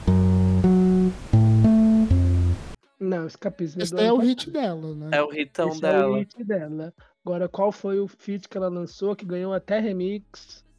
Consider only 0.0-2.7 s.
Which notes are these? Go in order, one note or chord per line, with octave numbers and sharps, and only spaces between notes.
F#2
F#3
A2
A3
F2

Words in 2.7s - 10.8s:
Não, Escapismo Esse do daí é ano o hit dela, né? É o hitão Esse dela. É o hit dela. Agora, qual foi o feat que ela lançou que ganhou até remix?